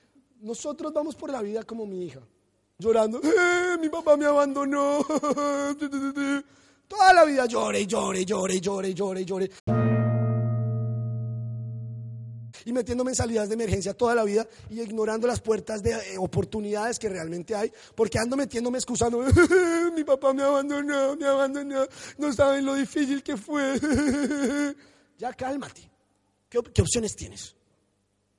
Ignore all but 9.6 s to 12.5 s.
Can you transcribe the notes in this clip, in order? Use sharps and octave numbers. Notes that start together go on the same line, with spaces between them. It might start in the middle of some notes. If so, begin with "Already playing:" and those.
A#2 A3 D#5 F5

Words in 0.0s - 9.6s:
Nosotros vamos por la vida como mi hija, llorando, ¡Eh, mi papá me abandonó. Toda la vida llore, llore, llore, llore, llore, llore.